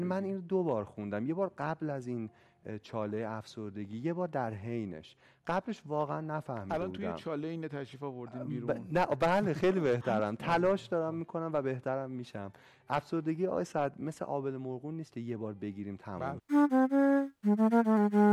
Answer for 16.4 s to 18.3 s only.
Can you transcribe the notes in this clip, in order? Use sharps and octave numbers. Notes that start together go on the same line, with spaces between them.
D4
C4
C#4
G#3
A3
A#3
A3
G#3
G#3